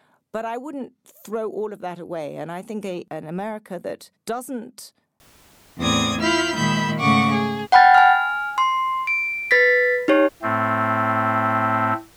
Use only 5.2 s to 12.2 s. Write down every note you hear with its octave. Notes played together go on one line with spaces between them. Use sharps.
E2 A2 C4 D5 D#6 G#6
E4 F4 B5 F6 G6
A#2 D#3 G#3 E5 B5 G6
G#2 C#3 A3 F#5 C#6 D6
G#4
F#5 G5 B5 F6 A6
G#5 F6
C6
D7
B4 A6 B6
D#4 G4 C#5
A2 A3 C4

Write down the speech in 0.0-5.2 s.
But I wouldn't throw all of that away. And I think a, an America that doesn't